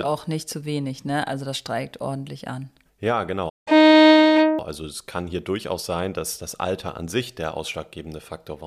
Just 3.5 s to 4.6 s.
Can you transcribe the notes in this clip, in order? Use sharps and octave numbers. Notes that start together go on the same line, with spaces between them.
D#4